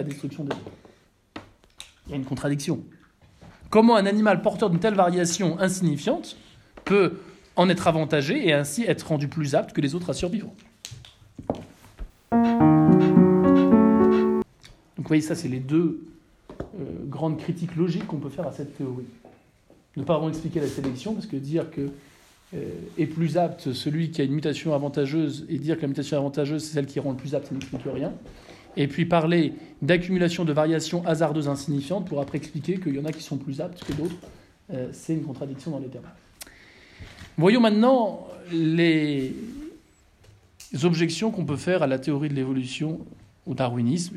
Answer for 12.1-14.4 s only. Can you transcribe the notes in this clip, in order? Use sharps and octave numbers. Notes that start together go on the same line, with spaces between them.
A#3
D#3
F#3
F#3
C#4
A3
F#4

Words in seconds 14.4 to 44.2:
vous voyez, ça c'est les deux euh, grandes critiques logiques qu'on peut faire à cette théorie. Ne pas vraiment expliquer la sélection, parce que dire que est plus apte celui qui a une mutation avantageuse et dire que la mutation avantageuse c'est celle qui rend le plus apte, ça n'explique rien. Et puis parler d'accumulation de variations hasardeuses insignifiantes pour après expliquer qu'il y en a qui sont plus aptes que d'autres, euh, c'est une contradiction dans les termes. Voyons maintenant les objections qu'on peut faire à la théorie de l'évolution, au darwinisme,